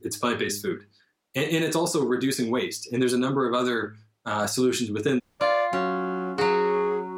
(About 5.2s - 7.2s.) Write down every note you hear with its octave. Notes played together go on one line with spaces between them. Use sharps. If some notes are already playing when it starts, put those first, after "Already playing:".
F4 D5
F#3 C#4
F#3 F#4 G#4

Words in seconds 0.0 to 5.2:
it's plant based food, and, and, it's also reducing waste. And there's a number of other uh, solutions within